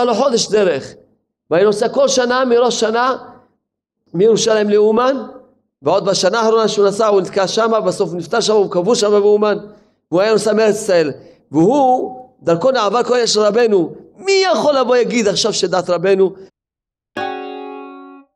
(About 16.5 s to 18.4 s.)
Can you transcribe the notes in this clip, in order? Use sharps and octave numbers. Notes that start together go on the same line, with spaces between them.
C#4 F#4 G#4 D5 G5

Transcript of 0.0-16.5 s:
לו חודש דרך. והיה נוסע כל שנה מראש שנה מירושלים לאומן, ועוד בשנה האחרונה שהוא נסע הוא נתקע שם, בסוף נפטר שם, הוא קבור שם באומן, והוא היה נוסע מארץ ישראל. והוא, דרכו נעבר כל יש רבנו, מי יכול לבוא יגיד עכשיו שדת רבנו